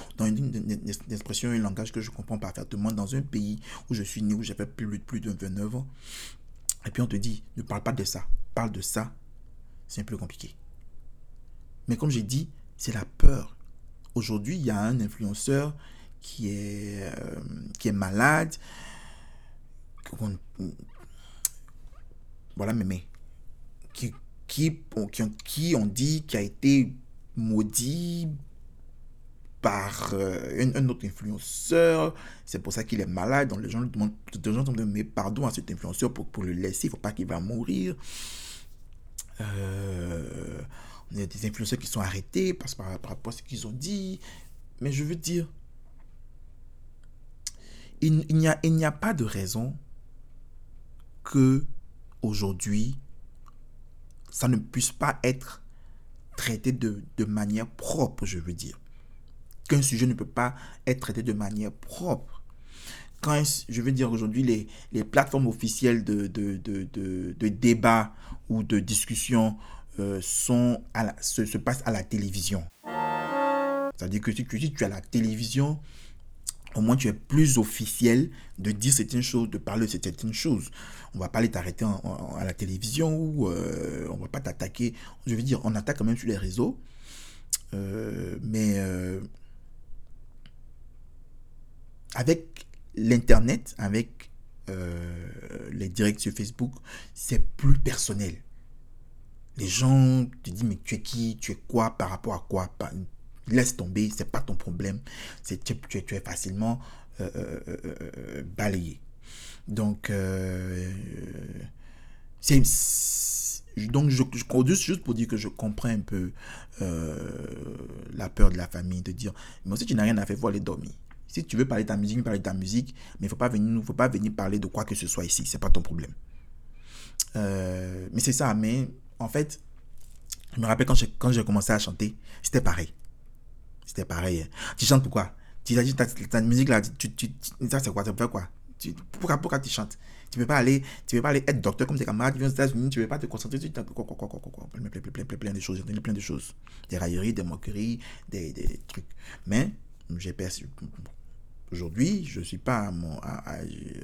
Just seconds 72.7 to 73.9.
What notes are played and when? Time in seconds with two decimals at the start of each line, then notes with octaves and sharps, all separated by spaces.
72.85 D#2 F3 F#3 A#3 D#4 A5
73.29 C#4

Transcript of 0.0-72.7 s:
dans une, une, expression, un langage que je comprends parfaitement dans un pays où je suis né, où j'ai plus, plus de 29 ans, et puis on te dit, ne parle pas de ça, parle de ça, c'est un peu compliqué. Mais comme j'ai dit, c'est la peur. Aujourd'hui, il y a un influenceur qui est, euh, qui est malade. Voilà, mais qui, qui, qui, qui ont dit qui a été maudit par euh, un, autre influenceur. C'est pour ça qu'il est malade. Donc les gens lui demandent, les gens demandent mais pardon à cet influenceur pour, pour le laisser. Il ne faut pas qu'il va mourir. Euh, y a des influenceurs qui sont arrêtés parce, par, par rapport à ce qu'ils ont dit. Mais je veux dire, il, il n'y a, a pas de raison que aujourd'hui, ça ne puisse pas être traité de, de manière propre, je veux dire qu'un sujet ne peut pas être traité de manière propre. Quand je veux dire aujourd'hui, les, les plateformes officielles de, de, de, de, débat ou de discussion euh, sont se, se, passent à la télévision.